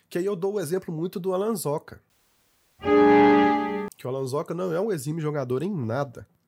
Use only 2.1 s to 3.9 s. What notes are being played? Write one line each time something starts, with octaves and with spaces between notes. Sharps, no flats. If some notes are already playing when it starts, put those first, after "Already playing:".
G3 A3 D4 G4 G#4